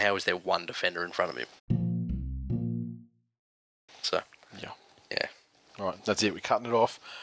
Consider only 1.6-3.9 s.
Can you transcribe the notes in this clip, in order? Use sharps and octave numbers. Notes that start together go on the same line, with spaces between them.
A#2 F3 A#3
C2
A#2 F3 A#3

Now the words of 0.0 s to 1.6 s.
How is there one defender in front of him?